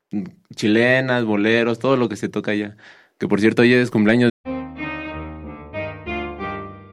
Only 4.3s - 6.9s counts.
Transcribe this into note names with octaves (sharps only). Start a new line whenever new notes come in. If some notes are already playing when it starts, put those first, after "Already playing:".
D#2 D#3 C4
D#2 D3 D#4
D#2 D#3
D2 D3
G2 D#3 D#4
D2 D3 F4
G2 D#3 G4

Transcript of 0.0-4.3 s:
chilenas, boleros, todo lo que se toca allá. Que por cierto, hoy es cumpleaños